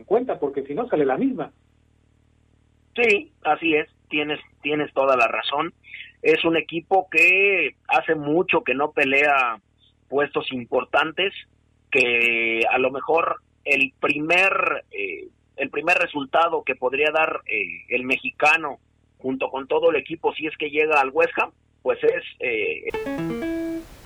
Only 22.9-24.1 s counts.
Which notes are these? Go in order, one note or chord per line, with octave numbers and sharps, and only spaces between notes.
A4
C#4
E3
A#3
E4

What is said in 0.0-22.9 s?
cuenta, porque si no sale la misma. Sí, así es, tienes, tienes toda la razón. Es un equipo que hace mucho que no pelea puestos importantes, que a lo mejor el primer eh, el primer resultado que podría dar eh, el mexicano junto con todo el equipo si es que llega al West Ham, pues es eh,